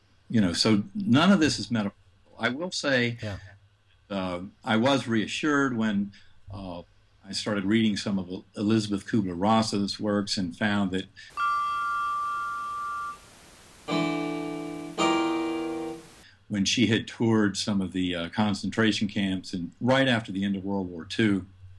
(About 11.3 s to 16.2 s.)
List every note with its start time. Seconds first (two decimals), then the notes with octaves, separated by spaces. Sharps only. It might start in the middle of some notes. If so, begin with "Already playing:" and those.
11.37 D6 F6
13.88 D3 E3 A3
14.98 E2 D#3 F4 A#4 D#5 D6